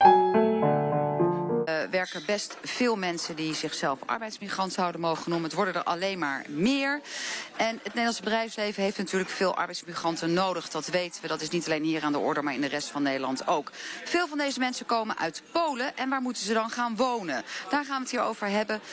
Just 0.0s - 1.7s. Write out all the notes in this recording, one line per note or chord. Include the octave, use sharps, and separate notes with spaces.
G5
F#3 G#5
A3
D3
D3
F3
A#3